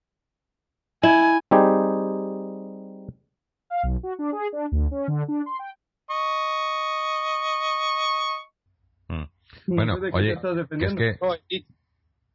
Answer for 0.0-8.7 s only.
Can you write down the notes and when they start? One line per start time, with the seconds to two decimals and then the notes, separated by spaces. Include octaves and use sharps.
1.03 E4 G#5
1.51 G3 C4 D#4 G4 G#4
3.70 F5
3.83 B1
4.03 F#4
4.19 D4
4.32 G#4
4.53 D4
4.72 D2
4.91 C#4
5.08 D3
5.28 D4
5.46 C6
5.59 G5
6.11 D#5 C#6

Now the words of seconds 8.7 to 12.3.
Mm. Bueno, oye, que es que...